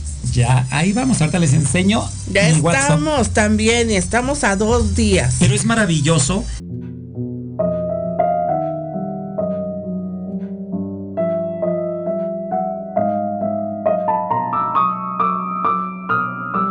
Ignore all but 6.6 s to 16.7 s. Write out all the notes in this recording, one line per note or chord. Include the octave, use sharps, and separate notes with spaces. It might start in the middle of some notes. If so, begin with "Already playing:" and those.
Already playing: F2
B2
B2
F2 D#5
E5
F2
D#5 F5
D#3 E5 F#5
G3 E5
F#2 D#5
F#3
G3
G2
F3 E5
F3 D#5
G3 E5
G3 E5 F#5
G#2 D#5 F5
G#2 E5
F#3 D#5 F5
A5 B5
B2 A#5 C6
D6 E6
F#3 C#6 D#6
F#3 D6 E6
F#3 D6 E6
B2 D#6 F6
G3 D6 E6